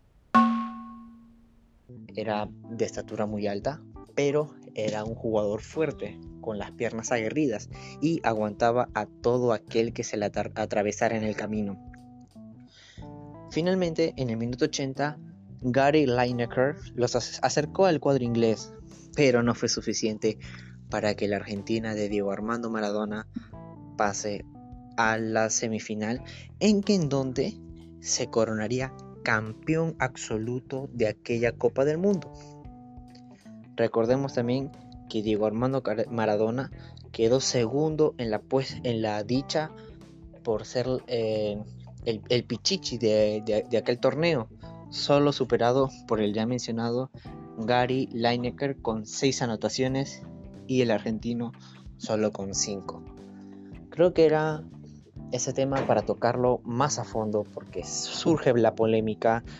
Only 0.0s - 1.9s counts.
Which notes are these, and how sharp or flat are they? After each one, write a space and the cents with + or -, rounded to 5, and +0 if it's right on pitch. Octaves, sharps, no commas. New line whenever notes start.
A#3 -20 C#6 -25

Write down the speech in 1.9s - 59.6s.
era de estatura muy alta, pero era un jugador fuerte, con las piernas aguerridas, y aguantaba a todo aquel que se le atravesara en el camino. Finalmente, en el minuto 80, Gary Lineker los acercó al cuadro inglés, pero no fue suficiente para que la Argentina de Diego Armando Maradona pase a la semifinal, en que en donde se coronaría campeón absoluto de aquella Copa del Mundo. Recordemos también que Diego Armando Maradona quedó segundo en la, pues, en la dicha por ser eh, el, pichichi de, aquel torneo, solo superado por el ya mencionado Gary Lineker con seis anotaciones y el argentino solo con 5. Creo que era ese tema para tocarlo más a fondo porque surge la polémica,